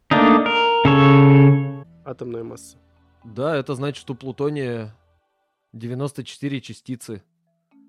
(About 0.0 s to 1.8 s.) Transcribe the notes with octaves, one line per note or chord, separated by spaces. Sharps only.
A3 A#3 D4 D#4
A#4
C#3 A4 C#5